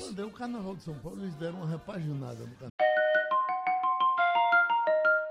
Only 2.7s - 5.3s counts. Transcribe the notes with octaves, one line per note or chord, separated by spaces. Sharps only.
D#5 F#5
F#6
F#6
C6
F#5
F#5
C6
C6
F5 F6
A#5
F6
A#5
D#5
F6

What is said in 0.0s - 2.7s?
Quando é o Carnaval de São Paulo, eles deram uma repaginada no Carnaval.